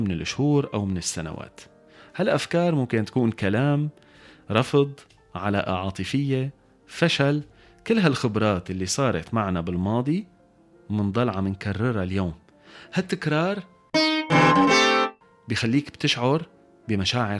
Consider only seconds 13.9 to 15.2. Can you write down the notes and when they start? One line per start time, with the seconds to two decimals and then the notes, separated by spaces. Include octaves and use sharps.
13.94 D#4
14.30 B2 D3 E3
14.55 F#2
14.67 A3 C4 G4